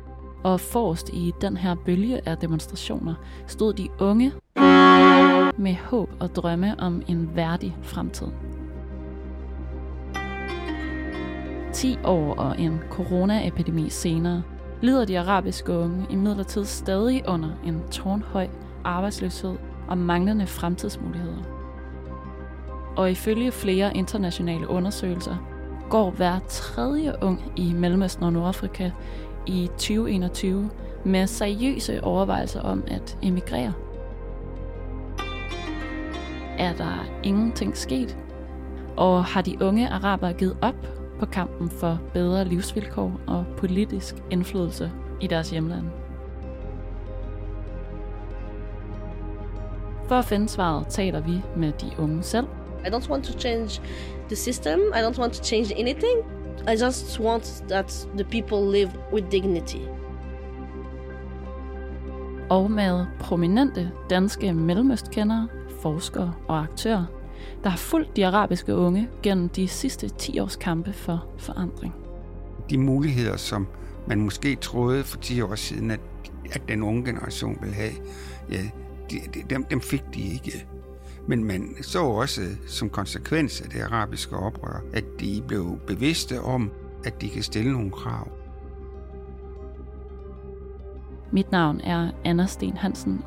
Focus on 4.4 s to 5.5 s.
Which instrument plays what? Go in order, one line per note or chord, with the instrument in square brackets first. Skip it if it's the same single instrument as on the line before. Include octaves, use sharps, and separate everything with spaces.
[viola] F#3 C#4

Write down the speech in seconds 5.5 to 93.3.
med håb og drømme om en værdig fremtid. 10 år og en coronaepidemi senere lider de arabiske unge imidlertid stadig under en tårnhøj arbejdsløshed og manglende fremtidsmuligheder. Og ifølge flere internationale undersøgelser går hver tredje ung i Mellemøsten og Nordafrika i 2021 med seriøse overvejelser om at emigrere. Er der ingenting sket? Og har de unge arabere givet op på kampen for bedre livsvilkår og politisk indflydelse i deres hjemland? For at finde svaret taler vi med de unge selv. I don't want to change the system. I don't want to change anything. I just want that the people live with dignity. Og med prominente danske mellemøstkendere, forskere og aktører, der har fulgt de arabiske unge gennem de sidste 10 års kampe for forandring. De muligheder, som man måske troede for 10 år siden, at, at den unge generation ville have, ja, de, de, dem, dem fik de ikke. Men man så også som konsekvens af det arabiske oprør, at de blev bevidste om, at de kan stille nogle krav. Mit navn er Anna Sten Hansen,